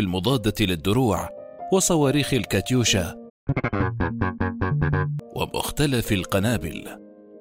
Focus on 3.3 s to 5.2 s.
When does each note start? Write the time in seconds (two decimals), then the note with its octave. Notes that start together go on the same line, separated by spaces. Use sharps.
3.49 C#3
3.56 B2
3.64 A#2
3.73 G2
3.80 F#2 A#2
4.00 E2
4.10 A#3
4.21 F#2
4.40 F#2 A#3
4.61 F#2
4.71 D3
4.82 E2
4.93 F#2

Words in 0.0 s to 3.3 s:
المضادة للدروع وصواريخ الكاتيوشا